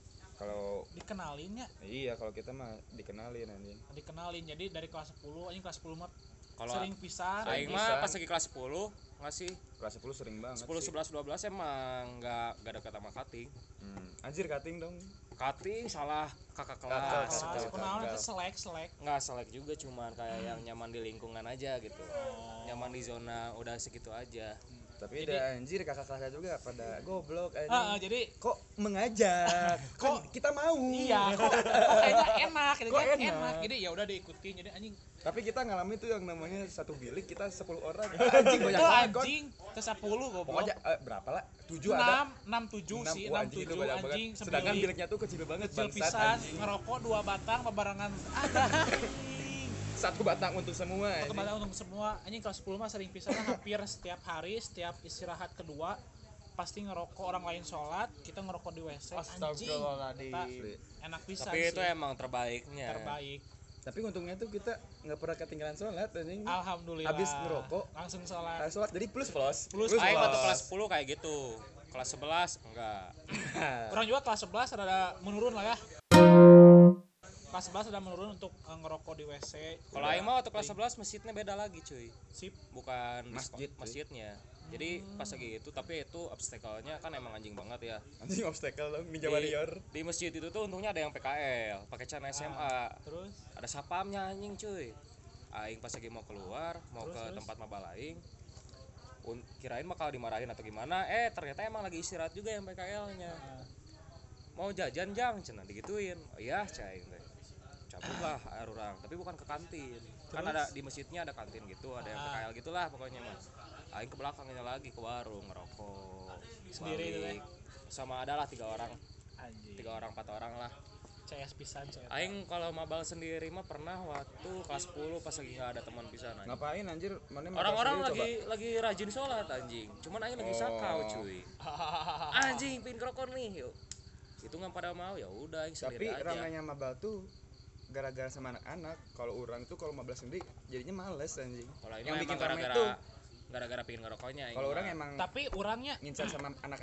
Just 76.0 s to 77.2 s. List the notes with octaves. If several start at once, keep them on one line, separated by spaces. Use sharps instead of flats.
F3 D#4